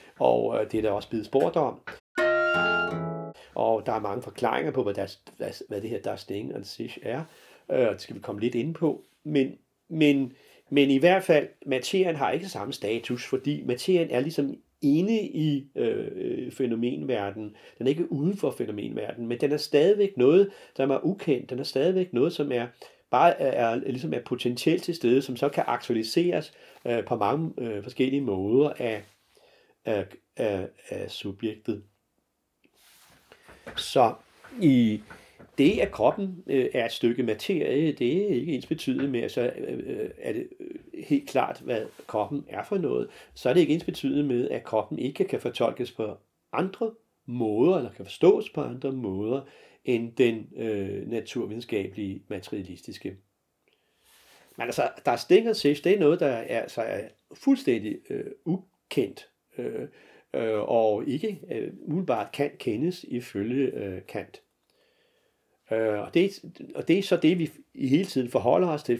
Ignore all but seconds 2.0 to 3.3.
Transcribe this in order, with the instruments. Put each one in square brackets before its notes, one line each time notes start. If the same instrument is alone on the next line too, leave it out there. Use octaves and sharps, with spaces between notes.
[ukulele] F4 D#5 [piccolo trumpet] F6
[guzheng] F2 A3 G#4
E3 C#4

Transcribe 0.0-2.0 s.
og øh, det er der også blevet spurgt om.